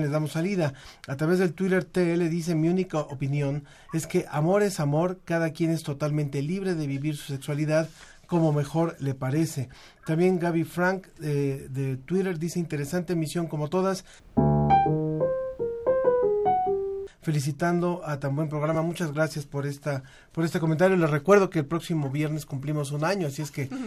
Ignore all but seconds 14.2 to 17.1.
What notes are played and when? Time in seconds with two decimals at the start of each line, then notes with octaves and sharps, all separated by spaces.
14.37 D2
14.70 G5
14.86 D#3
15.20 C5
15.59 A#4
15.87 C5
16.04 B4
16.22 G#4
16.45 F#5
16.66 G4